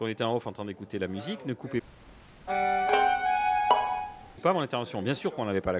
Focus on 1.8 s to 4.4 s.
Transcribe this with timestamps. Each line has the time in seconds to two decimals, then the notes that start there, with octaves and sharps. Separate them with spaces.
2.47 G3 F#5
2.89 C4 G#4 G5
3.26 G#5
3.71 B5